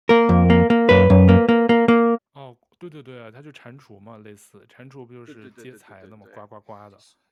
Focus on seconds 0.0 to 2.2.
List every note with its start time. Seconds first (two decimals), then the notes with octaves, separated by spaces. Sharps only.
0.09 A#3 A#4
0.29 F2
0.50 A#3
0.70 A#3
0.89 F#2 B4
1.10 F#2
1.29 A#3
1.49 A#3
1.69 A#3
1.88 A#3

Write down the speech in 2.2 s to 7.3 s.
哦，对对对啊，它就蟾蜍嘛，类似蟾蜍不就是接财的嘛，呱呱呱的。